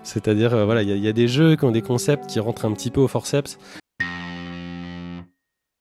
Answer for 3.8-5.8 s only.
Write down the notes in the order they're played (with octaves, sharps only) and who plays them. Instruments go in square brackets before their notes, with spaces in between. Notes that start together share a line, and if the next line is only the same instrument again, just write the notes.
[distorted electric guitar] F2 [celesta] A#6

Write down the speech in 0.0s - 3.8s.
C'est-à-dire, euh, voilà, il y, a- des jeux qui ont des concepts qui rentrent un petit peu au forceps